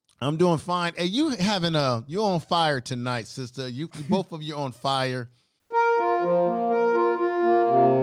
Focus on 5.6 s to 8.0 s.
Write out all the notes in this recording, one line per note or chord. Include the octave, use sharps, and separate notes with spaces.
A#4
F4
F3
A#3
A#4
F4
F4
A#3
C3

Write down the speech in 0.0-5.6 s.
I'm doing fine. Hey, you having a you're on fire tonight, sister. You both of you on fire.